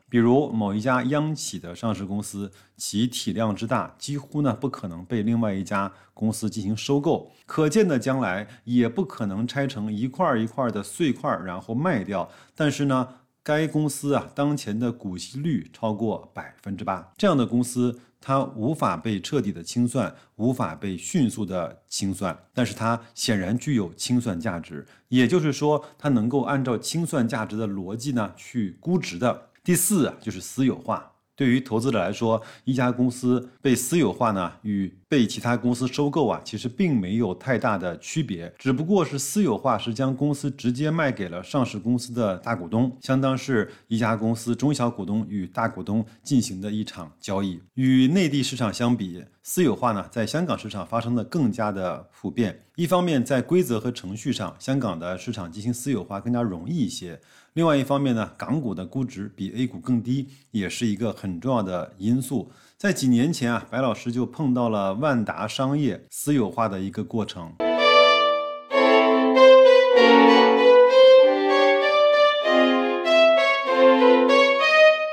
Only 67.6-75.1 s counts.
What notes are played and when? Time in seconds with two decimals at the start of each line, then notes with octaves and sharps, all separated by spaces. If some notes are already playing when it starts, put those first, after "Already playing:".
Already playing: B3 E4 A4
67.80 D5
68.72 C4 E4 A4 C#5
69.35 C5
69.65 B4
69.96 A#3 C#4 F#4 A4 A#4
70.28 B4
70.58 B4
70.90 C5
71.21 D4 G4
71.51 C#5
71.82 D5
72.13 D5
72.43 C4 F4 G#4 D#5
73.06 E5
73.37 C#5
73.67 C4 F4 A4 C5
73.99 B4
74.29 C#5
74.61 D#5